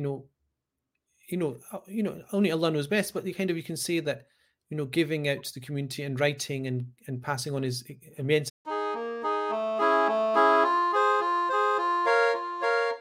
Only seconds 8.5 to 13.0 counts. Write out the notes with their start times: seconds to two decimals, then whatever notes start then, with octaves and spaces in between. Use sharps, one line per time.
8.66 D#4 G#4
8.94 A#3
9.23 D#4 G#4
9.50 A3
9.79 C#4 E4 G#4
10.07 A3
10.35 C#4 E4 G#4
10.63 F4
10.93 G#4 C5
11.20 F4
11.49 G#4 C5
11.78 F4
12.06 A#4 C#5 F5
12.34 F4
12.62 A#4 C#5 F5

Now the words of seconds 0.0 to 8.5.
know, you know, uh, you know, only Allah knows best, but you kind of you can say that, you know, giving out to the community and writing and and passing on his immense